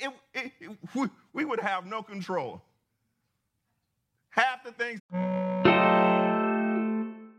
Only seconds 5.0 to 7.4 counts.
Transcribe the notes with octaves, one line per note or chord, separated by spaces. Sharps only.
F#3
A3 F4 G4 A4 C5 D#5